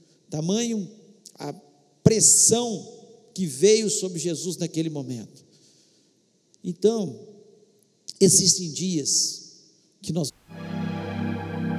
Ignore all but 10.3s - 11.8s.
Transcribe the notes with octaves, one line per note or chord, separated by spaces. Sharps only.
G2 E3 G3 A#3 G#5
G5
G#5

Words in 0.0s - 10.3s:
tamanho a pressão que veio sobre Jesus naquele momento. Então, existem dias que nós